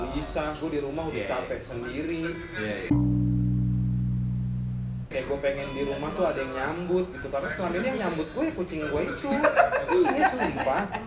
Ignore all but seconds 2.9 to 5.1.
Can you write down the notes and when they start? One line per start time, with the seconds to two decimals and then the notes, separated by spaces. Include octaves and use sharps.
2.91 B1 D4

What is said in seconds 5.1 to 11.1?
kayak gue pengen di rumah tuh ada yang nyambut gitu. Karena selama ini yang nyambut gue ya kucing gue itu. Iya sumpah